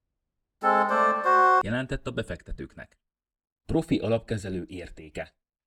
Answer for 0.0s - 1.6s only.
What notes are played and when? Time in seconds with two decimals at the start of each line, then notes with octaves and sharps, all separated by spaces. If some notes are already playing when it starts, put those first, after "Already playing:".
0.63 G#3 C4 A4
0.90 A3 C5 D5
1.24 F#4 C5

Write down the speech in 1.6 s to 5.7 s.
jelentett a befektetőknek. Profi alapkezelő értéke